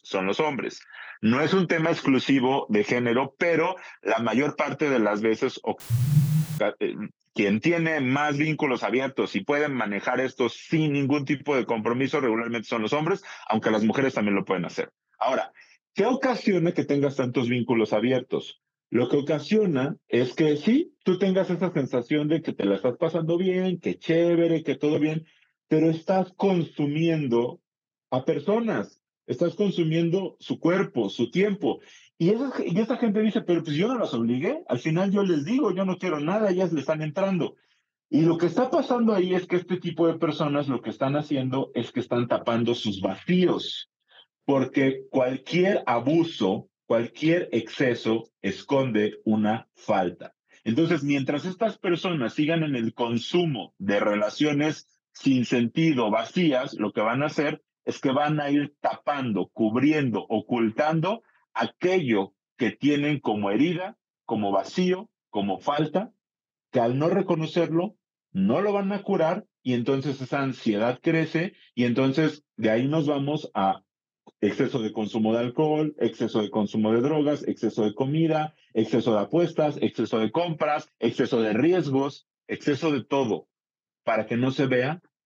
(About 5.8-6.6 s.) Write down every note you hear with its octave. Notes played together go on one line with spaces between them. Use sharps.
A#2
B2
D3
D#3